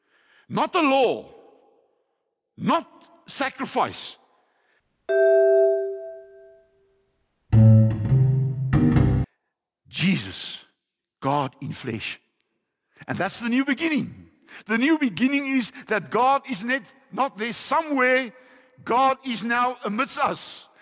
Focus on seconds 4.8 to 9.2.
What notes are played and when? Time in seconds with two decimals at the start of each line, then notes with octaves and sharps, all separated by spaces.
5.09 G4 E5
7.52 A2
7.90 G#2
8.05 C3 D#3
8.73 G1 D#3
8.92 C2 G2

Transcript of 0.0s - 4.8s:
not a law, not sacrifice.